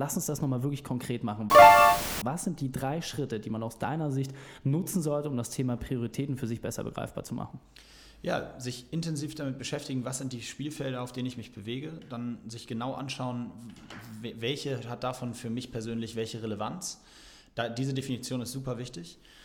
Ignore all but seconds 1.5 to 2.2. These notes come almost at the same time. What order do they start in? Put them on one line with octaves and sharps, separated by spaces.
C#6 D5 F5 A5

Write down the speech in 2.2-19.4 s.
Was sind die drei Schritte, die man aus deiner Sicht nutzen sollte, um das das Thema Prioritäten für sich besser begreifbar zu machen? Ja, sich intensiv damit beschäftigen, was sind die Spielfelder, auf denen ich mich bewege, dann sich genau anschauen, welche hat davon für mich persönlich welche Relevanz. Da, diese Definition ist super wichtig.